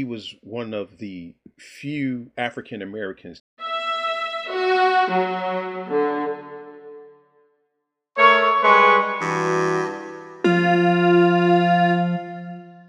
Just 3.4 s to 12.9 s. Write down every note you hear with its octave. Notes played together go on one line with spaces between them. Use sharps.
E5
F#4
F#3
D3
A3 A#4 C#5 C#6
G3 G#3 B4 C6 C#6
G2 E3 F#4
F3 F4